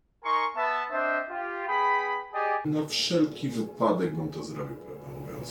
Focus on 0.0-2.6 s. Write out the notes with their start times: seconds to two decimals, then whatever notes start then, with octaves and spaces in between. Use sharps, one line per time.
0.24 D#4 A#4 G#5 C6 C#6
0.56 B3 E5 A5
0.91 C4 D4 C5 D#5 E5
1.30 F4 G4
1.68 B3 G#4 G5 B5
2.33 G4 G#4 D5 D#5 G5 G#5